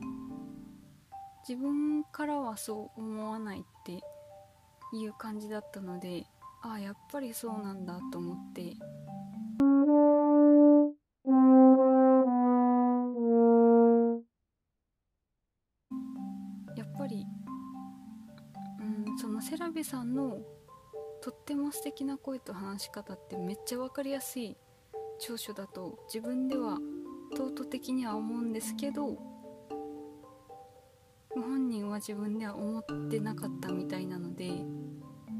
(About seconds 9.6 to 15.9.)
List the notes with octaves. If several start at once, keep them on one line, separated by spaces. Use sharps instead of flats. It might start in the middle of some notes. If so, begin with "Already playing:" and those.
Already playing: C#4
D4
C4
C4
B3
A#3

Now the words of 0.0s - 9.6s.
自分からはそう思わないっていう感じだったのであやっぱりそうなんだと思って。